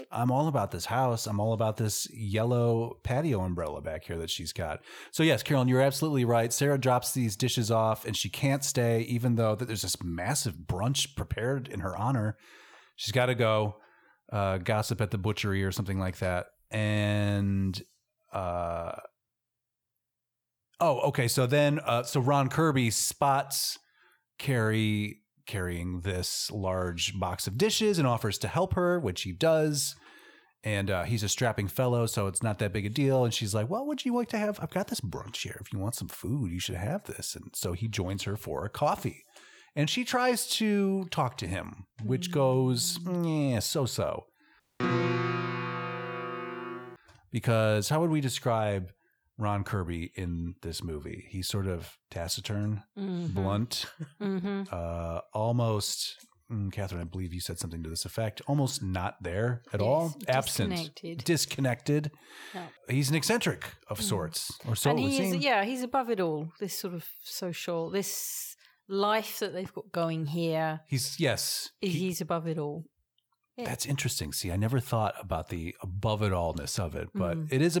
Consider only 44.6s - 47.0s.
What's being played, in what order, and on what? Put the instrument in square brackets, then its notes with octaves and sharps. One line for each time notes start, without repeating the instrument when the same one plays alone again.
[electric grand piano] B2 F3